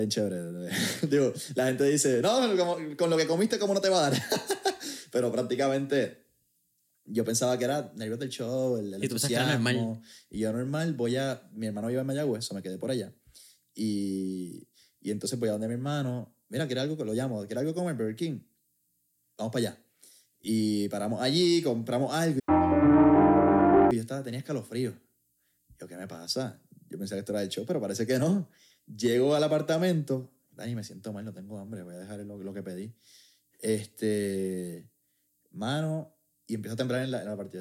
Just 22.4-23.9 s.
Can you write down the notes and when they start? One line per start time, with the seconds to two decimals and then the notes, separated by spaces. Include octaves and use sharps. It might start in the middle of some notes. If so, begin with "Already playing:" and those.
22.48 F2 D#4
22.71 D4
22.83 D3
22.93 D#4
23.15 G3 F4
23.37 D4
23.48 G3
23.59 F4
23.72 G4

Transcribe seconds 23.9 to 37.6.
y yo estaba, tenía escalofrío. Yo, ¿qué me pasa? Yo pensé que esto era el show, pero parece que no. Llego al apartamento, Dani, me siento mal, no tengo hambre, voy a dejar lo, lo que pedí. Este, mano, y empiezo a temblar en la, en la partida.